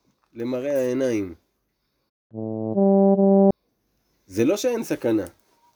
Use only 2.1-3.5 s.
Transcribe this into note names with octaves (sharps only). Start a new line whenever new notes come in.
A2
G3
G3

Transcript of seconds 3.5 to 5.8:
זה לא שאין סכנה.